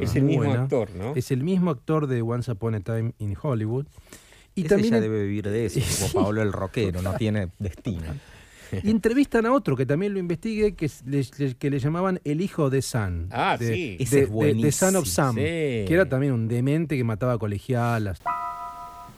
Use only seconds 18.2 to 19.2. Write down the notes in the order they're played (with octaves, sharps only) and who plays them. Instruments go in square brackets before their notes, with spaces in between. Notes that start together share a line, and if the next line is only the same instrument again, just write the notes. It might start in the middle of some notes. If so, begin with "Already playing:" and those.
[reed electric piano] F5 B5 D#6 E6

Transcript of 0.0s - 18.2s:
Es el mismo buena. actor, ¿no? Es el mismo actor de Once Upon a Time in Hollywood. Y Ese también ya debe vivir de eso, como Pablo el rockero, no tiene destino. Y entrevistan a otro que también lo investigue, que, le, que le llamaban el hijo de Sam. Ah, de, sí. Ese de- es de- de Son of. Sam. Sí. Que era también un demente que mataba colegialas,